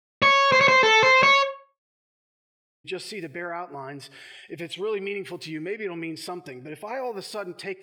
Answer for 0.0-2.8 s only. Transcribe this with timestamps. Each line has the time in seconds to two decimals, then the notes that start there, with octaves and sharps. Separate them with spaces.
0.22 C#5
0.52 C5
0.61 C#5
0.68 C5
0.83 A4
1.03 C5
1.23 C#5